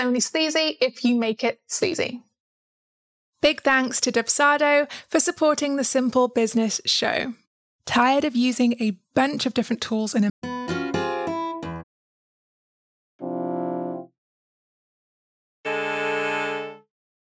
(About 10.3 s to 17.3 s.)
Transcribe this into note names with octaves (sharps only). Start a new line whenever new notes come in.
B3
C#4 D4 F4 F#4
C4 F4 G4 G#4 C5
E4
E2
C3 F3 C4 D4 E4 F4
D3 G#3 A4